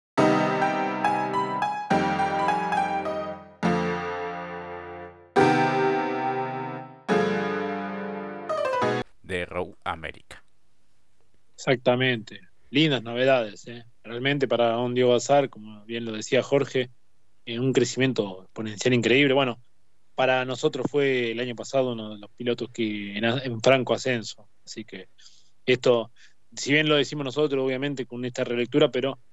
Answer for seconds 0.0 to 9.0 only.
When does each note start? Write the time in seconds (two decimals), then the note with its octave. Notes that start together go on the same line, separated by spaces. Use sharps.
0.17 C3 D#3 G3 B3 D#4 D#5
0.62 G5
1.04 G#5
1.34 B5
1.62 G#5
1.90 F2 D#3 G3 C4 D#4 G5
2.19 G5
2.39 B5
2.48 G#5
2.72 G#5
2.77 G5
3.05 D#5
3.63 F2 D3 F3
5.36 C3 D#3 B3 G4
7.09 G2 D3 F3 G#4
8.49 D#5
8.57 D5
8.65 C5
8.73 B4
8.82 B2 G#3 B3 D#4 G#4